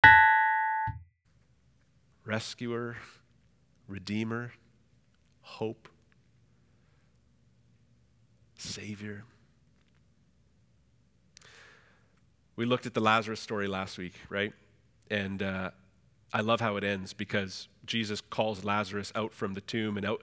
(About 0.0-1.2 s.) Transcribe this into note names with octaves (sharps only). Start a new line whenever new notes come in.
A5 F#6 G#6 A#6 B6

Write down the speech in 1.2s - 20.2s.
Rescuer, redeemer, hope, savior. We looked at the Lazarus story last week, right? And uh, I love how it ends because Jesus calls Lazarus out from the tomb and out,